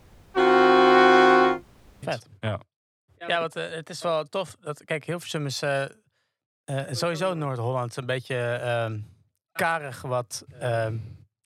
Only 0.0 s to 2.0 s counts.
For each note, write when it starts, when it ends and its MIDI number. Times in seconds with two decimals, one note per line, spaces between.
0.37 1.52 51
0.37 1.52 60
0.37 1.52 65
0.37 1.52 66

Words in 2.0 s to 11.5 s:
Vet. Ja, ja want uh, het is wel tof. Dat, kijk, Hilversum is uh, uh, sowieso Noord-Holland een beetje uh, karig wat ehm,